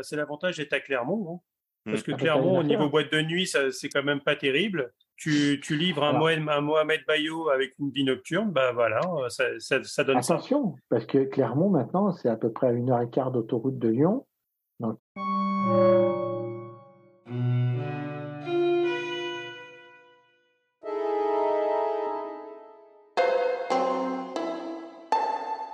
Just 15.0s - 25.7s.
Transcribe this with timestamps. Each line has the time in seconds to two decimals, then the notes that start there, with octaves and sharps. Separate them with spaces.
15.16 G3 C#6
15.60 A#2 C#3 F#3 D#4
17.26 B2
17.78 D3
18.42 F4
18.87 B4
20.84 D#4 E4 G#4 A4 D#5 E5
23.17 B4 C5 F5
23.70 F#3 C4
24.36 E4
25.12 A5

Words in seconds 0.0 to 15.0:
c'est l'avantage d'être à Clermont, non hein. Parce que ah, Clermont, au niveau boîte de nuit, ça, c'est quand même pas terrible. Tu, tu livres un, Mohamed, un Mohamed Bayo avec une vie nocturne, bah voilà, ça, ça, ça donne Attention, parce que Clermont, maintenant, c'est à peu près à une heure et quart d'autoroute de Lyon. Donc,